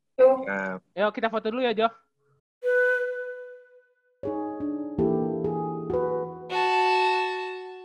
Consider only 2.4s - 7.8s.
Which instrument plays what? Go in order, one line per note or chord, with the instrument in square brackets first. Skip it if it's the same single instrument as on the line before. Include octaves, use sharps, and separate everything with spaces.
[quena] B4
[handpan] D#4 G#4 C#5
D4
E3 A#3 E4 G4 A4
G#4
F#4 B4
[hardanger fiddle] F#4 A5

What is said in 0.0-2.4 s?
Yuk. Yuk kita foto dulu ya, Jof.